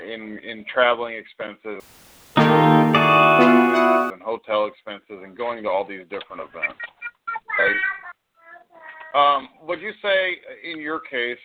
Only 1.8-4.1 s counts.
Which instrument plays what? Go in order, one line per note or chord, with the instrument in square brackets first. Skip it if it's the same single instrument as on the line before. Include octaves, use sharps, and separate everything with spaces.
[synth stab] D#3 A#3 [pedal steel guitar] D#4 F4 G4 [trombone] A4
[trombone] E4 [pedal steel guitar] F#4 G#4 D5
[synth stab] B3 F4
[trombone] E4 [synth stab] F#5